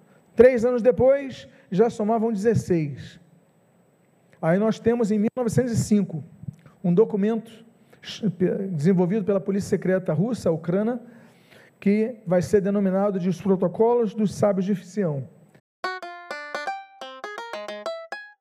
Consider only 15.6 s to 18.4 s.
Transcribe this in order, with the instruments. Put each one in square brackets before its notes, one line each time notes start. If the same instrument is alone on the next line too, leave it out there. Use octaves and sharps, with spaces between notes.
[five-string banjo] F#4
F4
D4
D4
G5
C4
G#4
A#4
G#3
G#3
E5
G#5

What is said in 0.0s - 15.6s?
Três anos depois, já somavam 16. Aí nós temos em 1905 um documento desenvolvido pela Polícia Secreta Russa, Ucrânia, que vai ser denominado de os Protocolos dos Sábios de Sião